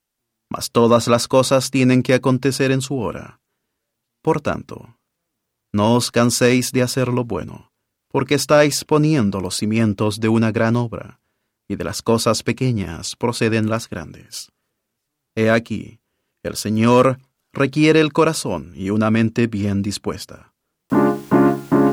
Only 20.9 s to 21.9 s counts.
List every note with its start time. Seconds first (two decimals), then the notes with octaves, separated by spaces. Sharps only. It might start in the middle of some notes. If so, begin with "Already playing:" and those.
20.92 C#3 G#3 D4 F4
21.31 C#3 G#3 D4 F4
21.72 C#3 G#3 D4 F4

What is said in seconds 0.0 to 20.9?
Mas todas las cosas tienen que acontecer en su hora. Por tanto, no os canséis de hacer lo bueno porque estáis poniendo los cimientos de una gran obra, y de las cosas pequeñas proceden las grandes. He aquí, el Señor requiere el corazón y una mente bien dispuesta.